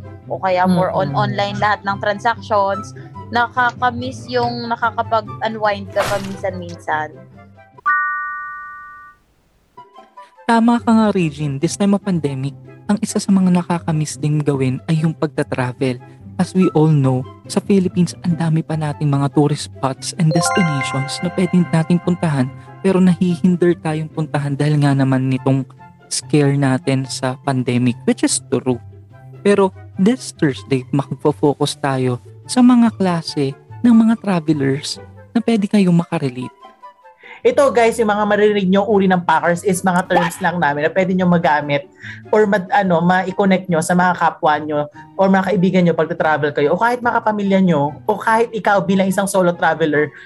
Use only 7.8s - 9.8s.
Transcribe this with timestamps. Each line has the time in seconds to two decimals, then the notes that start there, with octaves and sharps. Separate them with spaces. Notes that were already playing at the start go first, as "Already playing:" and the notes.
7.86 D6 F#6 A#6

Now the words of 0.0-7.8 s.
o kaya more on online lahat ng transactions, nakaka-miss yung nakakapag-unwind ka pa minsan-minsan.